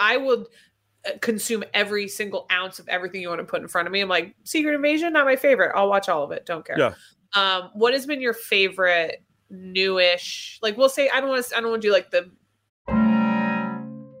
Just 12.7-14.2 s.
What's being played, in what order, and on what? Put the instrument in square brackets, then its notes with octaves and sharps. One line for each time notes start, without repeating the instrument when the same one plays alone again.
[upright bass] C#3 A3 [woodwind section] F#3 G3 [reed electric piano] C5 [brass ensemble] G5 G#5 A#5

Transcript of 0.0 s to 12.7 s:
I would consume every single ounce of everything you want to put in front of me. I'm like, Secret Invasion, not my favorite. I'll watch all of it. Don't care. Yeah. Um, what has been your favorite newish? Like, we'll say I don't want to. I don't want to do like the